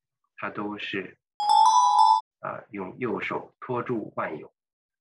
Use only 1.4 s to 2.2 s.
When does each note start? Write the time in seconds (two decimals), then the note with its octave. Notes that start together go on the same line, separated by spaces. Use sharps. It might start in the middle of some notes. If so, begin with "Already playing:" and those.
Already playing: G#5
1.49 A5
1.66 B5
1.99 A5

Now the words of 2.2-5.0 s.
啊，用右手托住万有，